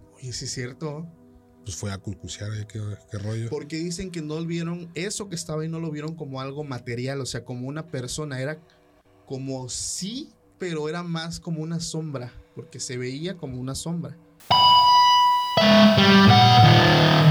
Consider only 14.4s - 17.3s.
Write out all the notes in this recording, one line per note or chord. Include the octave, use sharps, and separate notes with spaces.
B5
G#3 E5
G3
A#2 F#5
D#3 F4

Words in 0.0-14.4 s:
Oye, sí es cierto. pues fue a culcusear ahí, qué, qué rollo. Porque dicen que no vieron eso que estaba ahí, no lo vieron como algo material, o sea, como una persona. Era como sí, pero era más como una sombra, porque se veía como una sombra,